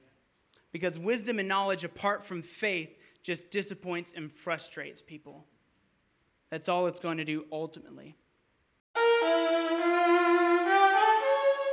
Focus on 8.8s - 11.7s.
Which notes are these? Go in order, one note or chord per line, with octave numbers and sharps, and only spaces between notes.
A#4
E4
F4
G4
A4
C#5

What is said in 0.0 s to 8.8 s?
Because wisdom and knowledge apart from faith just disappoints and frustrates people. That's all it's going to do ultimately.